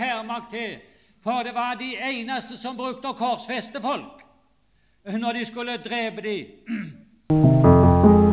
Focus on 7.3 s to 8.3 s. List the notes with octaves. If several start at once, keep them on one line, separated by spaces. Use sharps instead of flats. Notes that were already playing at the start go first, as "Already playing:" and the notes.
Already playing: D#3
C3
F2
F2
G#3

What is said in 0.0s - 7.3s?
hærmakt til, for det var de eneste som brukte å korsfeste folk når de skulle drepe dem.